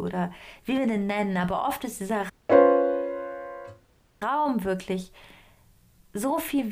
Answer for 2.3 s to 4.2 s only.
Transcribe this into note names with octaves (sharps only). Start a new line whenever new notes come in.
C#4 F4 B4 C5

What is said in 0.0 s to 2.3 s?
oder wie wir den nennen. Aber oft ist dieser